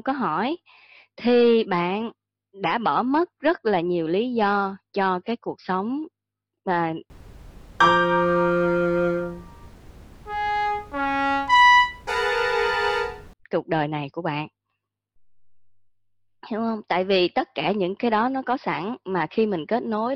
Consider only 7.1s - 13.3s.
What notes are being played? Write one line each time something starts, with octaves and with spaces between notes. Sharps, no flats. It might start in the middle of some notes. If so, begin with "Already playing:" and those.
F3 A#5 D6 G6
G#4
C#4
B5
G#4 A#4 B4 F#5 A5 A#5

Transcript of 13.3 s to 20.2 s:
cuộc đời này của bạn. Hiểu không? Tại vì tất cả những cái đó nó có sẵn mà khi mình kết nối